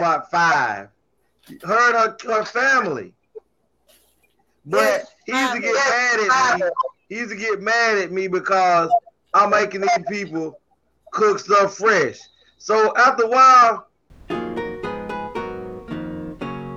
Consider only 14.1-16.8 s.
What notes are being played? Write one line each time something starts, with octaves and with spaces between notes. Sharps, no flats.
F2 D#3 F#3 A#3 F4 G#4
F#4 A#4
G#2 F3 G#3 B3 G#4 B4
G#4 B4
G#2 F#3 B3 F#4 A#4
F2 D#3 A#3
C#3 F#3 A#3 C#4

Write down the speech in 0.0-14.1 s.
about five. Her and her, her family. But he used to get mad at me. He used to get mad at me because I'm making these people cook stuff fresh. So after a while,